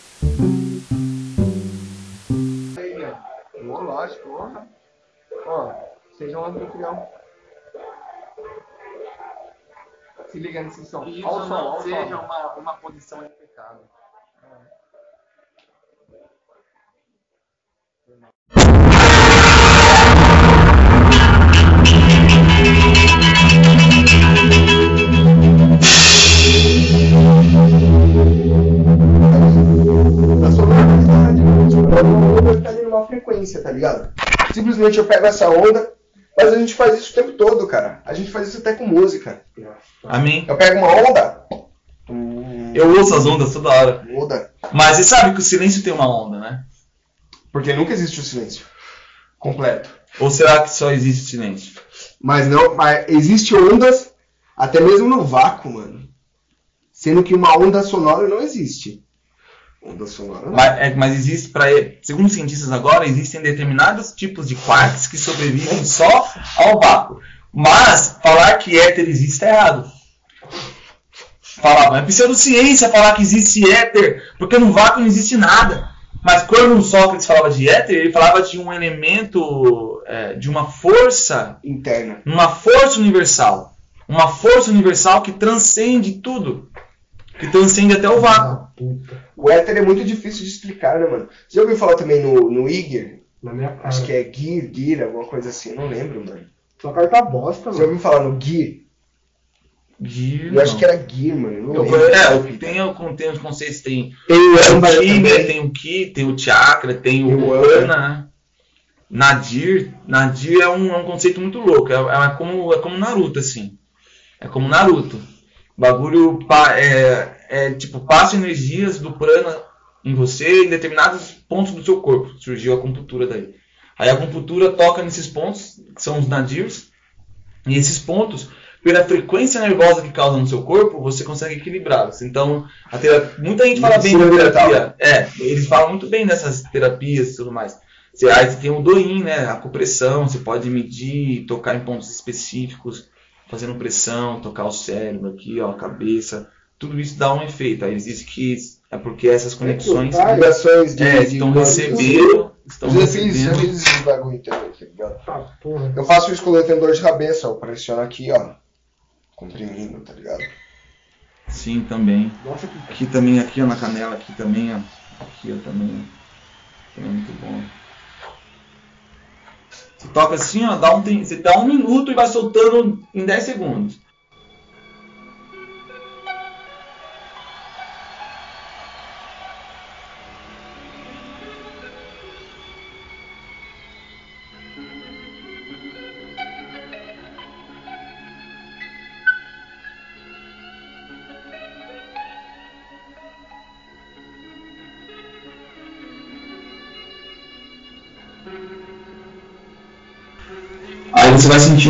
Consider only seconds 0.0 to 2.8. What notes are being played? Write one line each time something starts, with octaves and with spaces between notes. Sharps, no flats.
D2
C3 E3 F#3
C3
G2 F#3
C3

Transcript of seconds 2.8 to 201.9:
aí, ó. Ô, lógico. Ó, seja um anfitrião. Se liga nesse som. Que Ó o isso som, ó não o seja som. uma, uma posição de pecado. A sonoridade, a onda fica ali numa frequência, tá ligado? Simplesmente eu pego essa onda, mas a gente faz isso o tempo todo, cara. A gente faz isso até com música. Amém. Eu pego uma onda, Eu ouço as ondas toda hora. muda. Mas você sabe que o silêncio tem uma onda, né? Porque nunca existe o silêncio completo. Ou será que só existe silêncio? Mas não, mas existe ondas até mesmo no vácuo, mano. Sendo que uma onda sonora não existe. Onda sonora não. Mas, é, mas existe, para segundo os cientistas agora, existem determinados tipos de quarks que sobrevivem só ao vácuo. Mas falar que éter existe é errado. Falar, é pseudociência falar que existe éter, porque no vácuo não existe nada. Mas quando o Sócrates falava de éter, ele falava de um elemento, é, de uma força Interna. uma força universal. Uma força universal que transcende tudo. Que transcende até o vácuo. O éter é muito difícil de explicar, né, mano? Você já ouviu falar também no, no Iger? Na minha cara. Acho que é Gear, Gear, alguma coisa assim, eu não lembro, mano. Sua carta bosta, Você já mano. ouviu falar no Gear? Gear, Eu acho não. que era Gear, mano. eu Não Eu é, eu tenho, tem os conceitos, tem, Tem o tem o né, tem o Ki, tem o Chakra, tem o. Ana, né? Nadir, Nadir é um, é um conceito muito louco, é, é como, é como Naruto, assim. É como Naruto. O bagulho pa- é, é tipo, passa energias do prana em você em determinados pontos do seu corpo. Surgiu a acupuntura daí. Aí a acupuntura toca nesses pontos, que são os nadirs, e esses pontos, pela frequência nervosa que causa no seu corpo, você consegue equilibrá-los. Então, a terapia, muita gente fala bem Medicina terapia. É, eles falam muito bem dessas terapias e tudo mais. Você, aí você tem o doin, né? A compressão, você pode medir, tocar em pontos específicos, fazendo pressão, tocar o cérebro aqui, ó, a cabeça. Tudo isso dá um efeito. Aí diz que é porque essas conexões Vai, Ligações de. é, estão recebendo. Estão Eu recebendo. fiz esses bagulho também, tá ligado? Porra. Eu faço isso quando eu tenho dor de cabeça, ó. Pressiona aqui, ó. Comprimindo, tá ligado? Sim, também. Nossa, que Aqui também, aqui ó, na canela, aqui também, ó. Aqui ó, também. ó. Também é muito bom. Você toca assim, ó, dá um, você dá um minuto e vai soltando em 10 segundos. Sentir